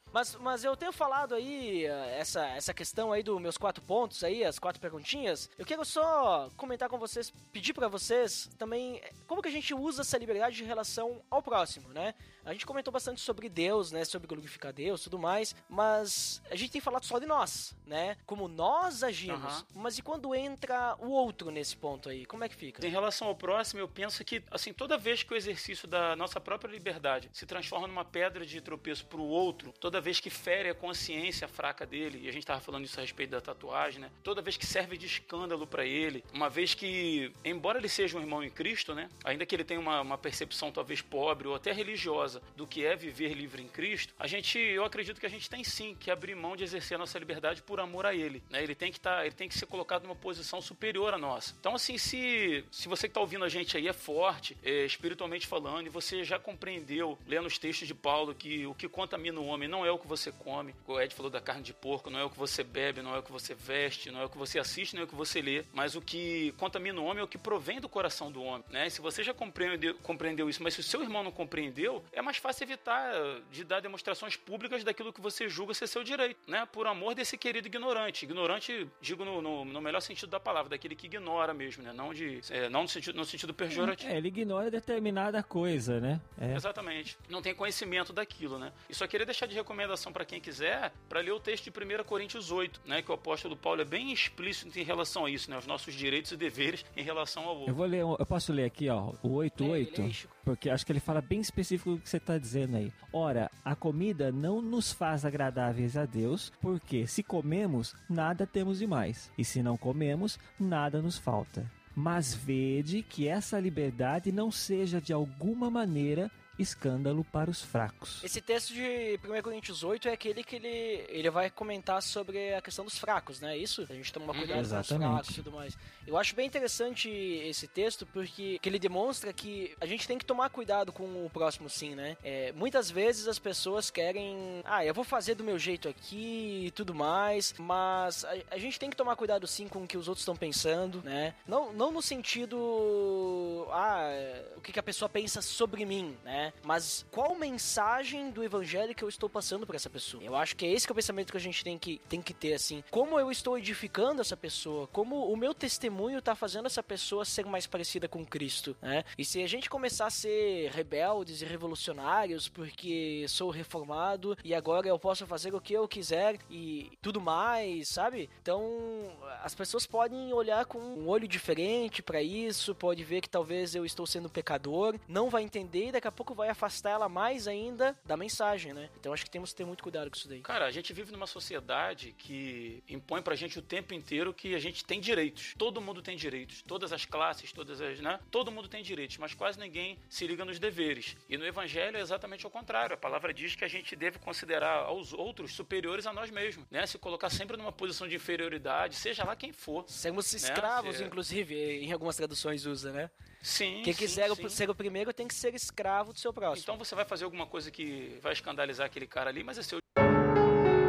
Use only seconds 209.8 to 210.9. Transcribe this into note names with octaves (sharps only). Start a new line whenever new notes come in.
E1 D2 D3 G#3 A4 C#5
G#4
F#4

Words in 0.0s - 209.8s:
Mas, mas eu tenho falado aí eh, essa, essa questão aí dos meus quatro pontos aí, as quatro perguntinhas. Eu quero só comentar com vocês, pedir para vocês também eh, como que a gente usa essa liberdade em relação ao próximo, né? A gente comentou bastante sobre Deus, né? Sobre glorificar Deus, tudo mais, mas a gente tem falado só de nós, né? Como nós agimos. Uhum. Mas e quando entra o outro nesse ponto aí? Como é que fica? Em relação ao próximo, eu penso que, assim, toda vez que o exercício da nossa própria liberdade se transforma numa pedra de tropeço pro outro, toda vez que fere a consciência fraca dele, e a gente tava falando isso a respeito da tatuagem, né? Toda vez que serve de escândalo para ele, uma vez que, embora ele seja um irmão em Cristo, né? Ainda que ele tenha uma, uma percepção talvez pobre ou até religiosa do que é viver livre em Cristo, a gente, eu acredito que a gente tem sim que abrir mão de exercer a nossa liberdade por amor a ele, né? Ele tem que estar, ele tem que ser colocado numa posição superior à nossa. Então, assim, se, se você que está ouvindo a gente aí é forte, é, espiritualmente falando, e você já compreendeu, lendo os textos de Paulo, que o que contamina o homem não é o que você come, o Ed falou da carne de porco, não é o que você bebe, não é o que você veste, não é o que você assiste, não é o que você lê, mas o que contamina o homem é o que provém do coração do homem, né? Se você já compreendeu, compreendeu isso, mas se o seu irmão não compreendeu, é mais fácil evitar de dar demonstrações públicas daquilo que você julga ser seu direito, né? Por amor desse querido ignorante. Ignorante, digo no, no, no melhor sentido da palavra, daquele que ignora mesmo, né? Não, de, é, não no, sentido, no sentido pejorativo. É, ele ignora determinada coisa, né? É. Exatamente. Não tem conhecimento daquilo, né? E só queria deixar de recomendação para quem quiser, para ler o texto de 1 Coríntios 8, né? Que o apóstolo Paulo é bem explícito em relação a isso, né? Os nossos direitos e deveres em relação ao outro. Eu vou ler, eu posso ler aqui, ó, o 88, Lê, lê, Chico. porque acho que ele fala bem específico do que você está dizendo aí. Ora, a comida não nos faz agradáveis a Deus, porque se comemos, nada temos demais, e se não comemos, nada nos falta. Mas vede que essa liberdade não seja de alguma maneira escândalo para os fracos. Esse texto de 1 Coríntios 8 é aquele que ele, ele vai comentar sobre a questão dos fracos, né? É Isso? A gente toma cuidado com os fracos e tudo mais. Eu acho bem interessante esse texto porque que ele demonstra que a gente tem que tomar cuidado com o próximo sim, né? É, muitas vezes as pessoas querem, ah, eu vou fazer do meu jeito aqui e tudo mais, mas a, a gente tem que tomar cuidado sim com o que os outros estão pensando, né? Não, não no sentido, ah, o que, que a pessoa pensa sobre mim, né? Mas qual mensagem do evangelho que eu estou passando para essa pessoa? Eu acho que é esse que é o pensamento que a gente tem que, tem que ter, assim. Como eu estou edificando essa pessoa? Como o meu testemunho está fazendo essa pessoa ser mais parecida com Cristo, né? E se a gente começar a ser rebeldes e revolucionários porque sou reformado e agora eu posso fazer o que eu quiser e tudo mais, sabe? Então, as pessoas podem olhar com um olho diferente para isso, pode ver que talvez eu estou sendo pecador, não vai entender e daqui a pouco vai afastar ela mais ainda da mensagem, né? Então acho que temos que ter muito cuidado com isso daí. Cara, a gente vive numa sociedade que impõe pra gente o tempo inteiro que a gente tem direitos. Todo mundo tem direitos. Todas as classes, todas as, né? Todo mundo tem direitos, mas quase ninguém se liga nos deveres. E no evangelho é exatamente o contrário. A palavra diz que a gente deve considerar aos outros superiores a nós mesmos, né? Se colocar sempre numa posição de inferioridade, seja lá quem for. Sermos escravos, Se- inclusive, em algumas traduções usa, né? Sim. Quem sim, quiser sim. ser o primeiro tem que ser escravo do seu próximo. Então você vai fazer alguma coisa que vai escandalizar aquele cara ali, mas é seu